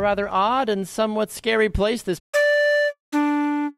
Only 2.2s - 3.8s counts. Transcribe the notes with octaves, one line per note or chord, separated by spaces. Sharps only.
D5
D4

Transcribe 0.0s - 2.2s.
rather odd and somewhat scary place this